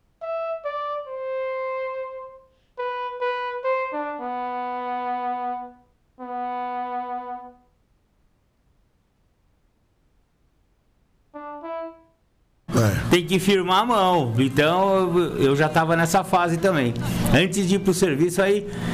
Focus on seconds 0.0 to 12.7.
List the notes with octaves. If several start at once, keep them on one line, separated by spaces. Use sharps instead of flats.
E5
D5
C5
B4
B4
C5
D4
B3
B3
D4
E4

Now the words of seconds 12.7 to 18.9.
É. Tem que firmar a mão. Então eu já estava nessa fase também. Antes de ir pro serviço aí,